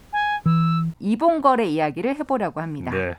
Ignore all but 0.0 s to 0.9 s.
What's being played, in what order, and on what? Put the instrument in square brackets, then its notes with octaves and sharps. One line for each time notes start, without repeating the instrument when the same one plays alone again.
[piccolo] G#5
[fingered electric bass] E3 [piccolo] E6